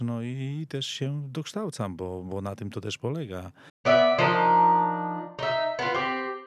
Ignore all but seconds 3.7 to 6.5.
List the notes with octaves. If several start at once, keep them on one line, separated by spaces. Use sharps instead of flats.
B3 D5 E5
F3 D4 D#4 A#4
D#4 E5
B3 F4
C4 G4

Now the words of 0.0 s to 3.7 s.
no i też się dokształcam, bo, bo na tym to też polega.